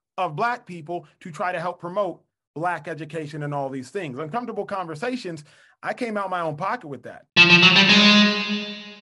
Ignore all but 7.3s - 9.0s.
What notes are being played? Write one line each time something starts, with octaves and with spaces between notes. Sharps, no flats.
F3
F3
F#3
G3
G#3